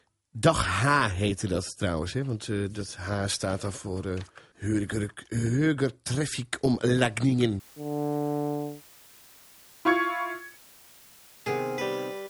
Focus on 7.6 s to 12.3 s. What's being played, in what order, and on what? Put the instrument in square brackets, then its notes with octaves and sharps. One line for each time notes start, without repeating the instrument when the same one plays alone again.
[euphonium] D3
[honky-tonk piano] E4 F4 C#6 G#6 C#7
[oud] C3 D#3 B3 [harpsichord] G#4
[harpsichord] G3 B4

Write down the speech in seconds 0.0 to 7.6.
Dag H heette dat trouwens, hè, want eh, dat H staat dan voor uh, Högertrafikomlagningen.